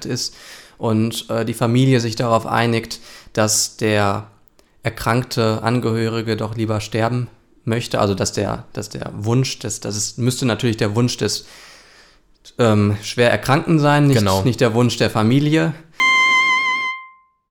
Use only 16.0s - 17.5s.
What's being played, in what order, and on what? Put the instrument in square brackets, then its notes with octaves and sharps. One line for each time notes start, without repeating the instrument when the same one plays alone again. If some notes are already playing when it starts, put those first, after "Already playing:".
Already playing: [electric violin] C6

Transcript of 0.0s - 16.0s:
ist und äh, die Familie sich darauf einigt, dass der erkrankte Angehörige doch lieber sterben möchte, also dass der, dass der Wunsch, des, das ist, müsste natürlich der Wunsch des ähm, schwer erkranken sein, nicht, Genau. nicht der Wunsch der Familie.